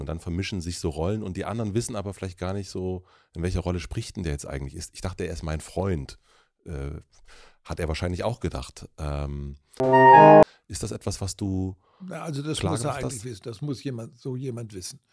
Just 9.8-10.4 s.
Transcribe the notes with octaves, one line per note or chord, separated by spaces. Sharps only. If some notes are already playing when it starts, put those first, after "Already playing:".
Already playing: C3
A#5
D#3 G#3 G#5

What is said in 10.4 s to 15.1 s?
ist das etwas, was du. Na, also das muss er eigentlich hast? wissen. Das muss jemand, so jemand wissen.